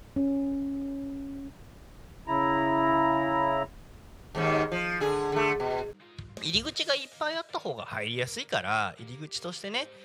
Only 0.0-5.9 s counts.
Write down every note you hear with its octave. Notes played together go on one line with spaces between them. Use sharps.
C#4
C#3 E4 A#5
D#2 G#2 D#3
F3
D3 G#4
D3 A3
B2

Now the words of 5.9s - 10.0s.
入り口がいっぱいあった方が入りやすいから入り口としてね